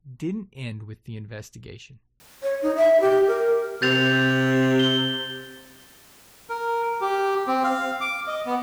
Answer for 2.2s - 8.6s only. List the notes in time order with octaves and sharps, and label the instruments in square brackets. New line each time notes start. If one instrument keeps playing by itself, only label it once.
[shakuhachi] C#5
D#4
E5
G4
A#4
[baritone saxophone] C3 [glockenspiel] G6 A6 F7
[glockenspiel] G7
[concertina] A#4
G4
C4
F5
D6
D#5
B3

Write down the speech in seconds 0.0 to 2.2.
didn't end with the investigation,